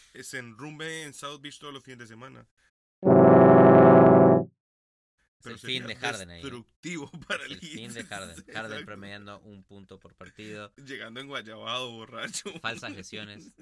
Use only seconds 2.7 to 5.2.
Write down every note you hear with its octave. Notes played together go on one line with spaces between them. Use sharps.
G#2 C3 E3 F#3